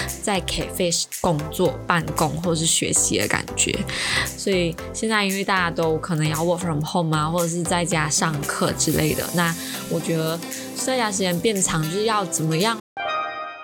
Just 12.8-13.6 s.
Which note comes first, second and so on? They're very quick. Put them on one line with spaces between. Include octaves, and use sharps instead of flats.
G5 F5 D6 D#5 D#6